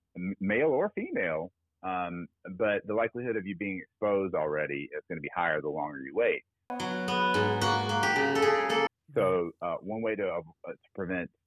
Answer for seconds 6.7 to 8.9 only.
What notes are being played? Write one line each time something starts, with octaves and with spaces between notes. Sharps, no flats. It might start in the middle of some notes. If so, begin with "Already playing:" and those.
Already playing: B3 C#5 D#5
F#3
B3
G#2
A#3 F#4
A#3
G4
C#3
A4
C#3 G#4
A#3 A4